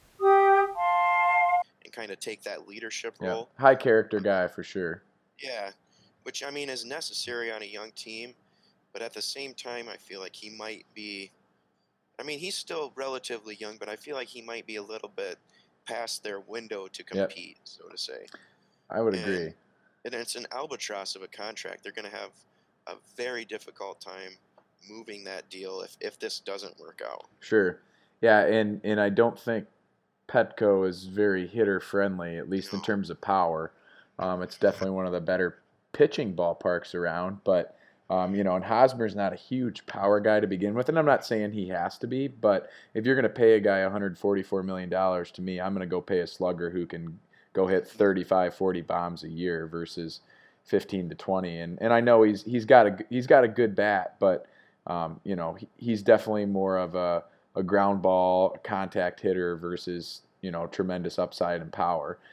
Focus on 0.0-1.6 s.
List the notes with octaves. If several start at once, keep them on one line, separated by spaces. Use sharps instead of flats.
G4 D#6
F5 A5 C6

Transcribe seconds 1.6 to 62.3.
and kind of take that leadership Yeah, role. high character guy for sure. Yeah, which I mean is necessary on a young team, but at the same time, I feel like he might be. I mean, he's still relatively young, but I feel like he might be a little bit past their window to Yep. compete, so to say. I would And- agree. And it's an albatross of a contract. They're going to have a very difficult time moving that deal if, if this doesn't work out. Sure. Yeah, and and I don't think Petco is very hitter friendly, at least in terms of power. Um, it's definitely one of the better pitching ballparks around, but um, you know, and Hosmer's not a huge power guy to begin with, and I'm not saying he has to be, but if you're going to pay a guy 144 million dollars, to me, I'm going to go pay a slugger who can go hit 35, 40 bombs a year versus 15 to 20. And and I know he's he's got a he's got a good bat, but um, you know, he, he's definitely more of a a ground ball contact hitter versus you know tremendous upside and power.